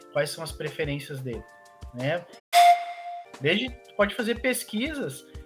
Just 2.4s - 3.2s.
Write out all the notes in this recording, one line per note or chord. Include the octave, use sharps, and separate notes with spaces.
F5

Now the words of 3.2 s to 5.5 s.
Desde pode fazer pesquisas